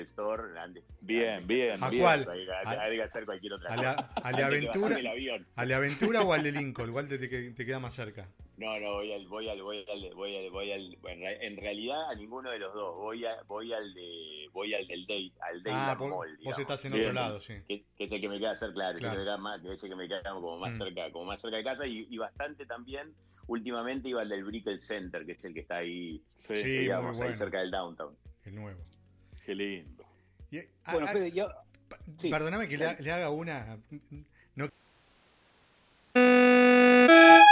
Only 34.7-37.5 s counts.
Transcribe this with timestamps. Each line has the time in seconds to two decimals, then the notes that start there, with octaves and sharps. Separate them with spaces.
36.16 B3
37.08 E4 G#5